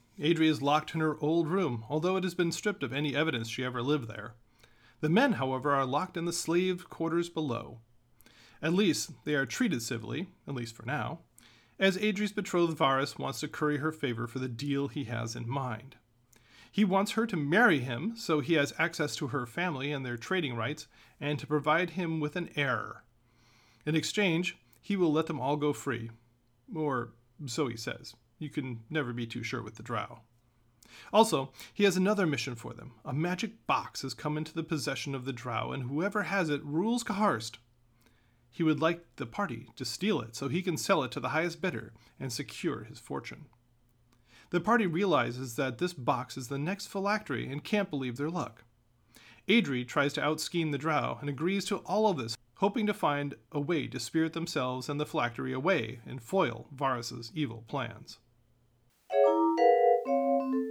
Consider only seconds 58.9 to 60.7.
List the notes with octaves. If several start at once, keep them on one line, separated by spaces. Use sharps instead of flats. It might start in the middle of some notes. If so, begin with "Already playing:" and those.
G#4 C#5 E5 F#5
E4 A#5 D6
G#4 A#4 B4 F5 F#5
C4 C#5 F5
C4
A4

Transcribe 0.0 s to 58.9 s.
Adri is locked in her old room, although it has been stripped of any evidence she ever lived there. The men, however, are locked in the slave quarters below. At least they are treated civilly, at least for now, as Adri's betrothed Varus wants to curry her favor for the deal he has in mind. He wants her to marry him so he has access to her family and their trading rights, and to provide him with an heir. In exchange, he will let them all go free. Or so he says. You can never be too sure with the drow. Also, he has another mission for them. A magic box has come into the possession of the drow, and whoever has it rules Kaharst. He would like the party to steal it so he can sell it to the highest bidder and secure his fortune. The party realizes that this box is the next phylactery and can't believe their luck. Adri tries to outscheme the drow and agrees to all of this, hoping to find a way to spirit themselves and the phylactery away and foil Varys's evil plans.